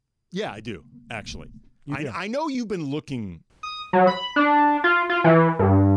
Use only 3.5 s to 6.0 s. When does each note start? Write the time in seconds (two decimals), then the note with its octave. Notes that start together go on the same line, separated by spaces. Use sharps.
3.63 D#6
3.93 F#3
4.07 B5
4.36 D4
4.84 F4
5.09 F4
5.24 E3
5.59 G2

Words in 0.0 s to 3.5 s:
Yeah, I do actually. You I. I know you've been looking.